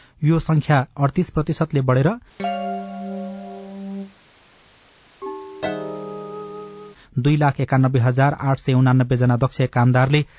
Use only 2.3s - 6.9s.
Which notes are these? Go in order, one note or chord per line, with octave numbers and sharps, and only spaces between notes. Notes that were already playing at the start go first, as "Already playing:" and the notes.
G3 C#5 F5
D#4 G4
D#3 G3 D#4 G#4 C5 D#5 E5 F#5